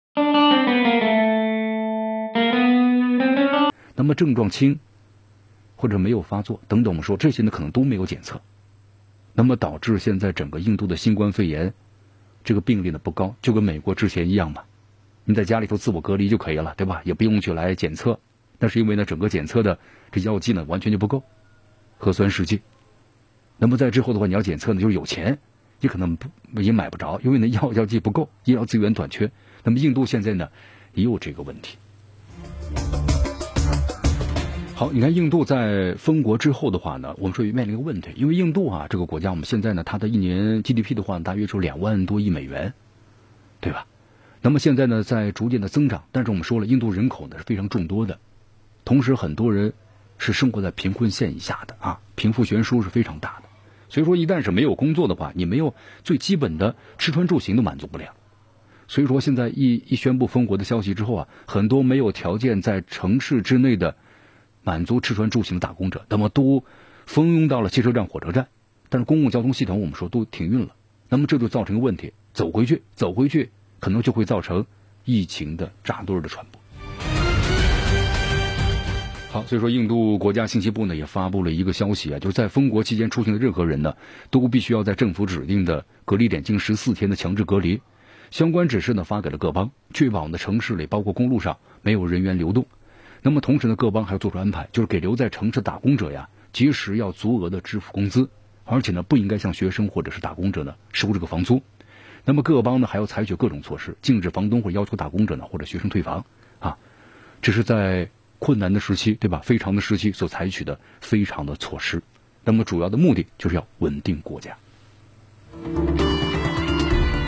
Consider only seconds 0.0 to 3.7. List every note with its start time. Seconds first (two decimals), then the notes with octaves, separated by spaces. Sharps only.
0.17 D4
0.34 D4
0.51 C4
0.67 B3
0.85 A#3
1.01 A3
2.35 A#3
2.53 B3
3.20 C4
3.37 C#4
3.53 D4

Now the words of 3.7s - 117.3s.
那么症状轻或者没有发作等等，我们说这些呢可能都没有检测，那么导致现在整个印度的新冠肺炎这个病例呢不高，就跟美国之前一样嘛，你在家里头自我隔离就可以了，对吧？也不用去来检测。那是因为呢，整个检测的这药剂呢完全就不够，核酸试剂。那么在之后的话，你要检测呢，就是有钱，你可能不也买不着，因为呢药药剂不够，医疗资源短缺。那么印度现在呢也有这个问题。好，你看印度在封国之后的话呢，我们说也面临一个问题，因为印度啊这个国家，我们现在呢它的一年 GDP 的话大约是两万多亿美元，对吧？那么现在呢在逐渐的增长，但是我们说了，印度人口呢是非常众多的。同时，很多人是生活在贫困线以下的啊，贫富悬殊是非常大的。所以说，一旦是没有工作的话，你没有最基本的吃穿住行都满足不了。所以说，现在一一宣布封国的消息之后啊，很多没有条件在城市之内的满足吃穿住行的打工者，那么都蜂拥到了汽车站、火车站。但是公共交通系统我们说都停运了，那么这就造成一个问题：走回去，走回去，可能就会造成疫情的扎堆的传播。好，所以说印度国家信息部呢也发布了一个消息啊，就是在封国期间出行的任何人呢，都必须要在政府指定的隔离点进行十四天的强制隔离。相关指示呢发给了各邦，确保呢城市里包括公路上没有人员流动。那么同时呢，各邦还要做出安排，就是给留在城市打工者呀，及时要足额的支付工资，而且呢不应该向学生或者是打工者呢收这个房租。那么各邦呢还要采取各种措施，禁止房东或要求打工者呢或者学生退房啊，这是在。困难的时期，对吧？非常的时期所采取的非常的措施，那么主要的目的就是要稳定国家。